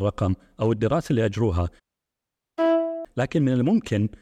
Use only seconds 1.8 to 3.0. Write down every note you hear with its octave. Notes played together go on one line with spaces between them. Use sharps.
E4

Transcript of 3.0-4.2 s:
لكن من الممكن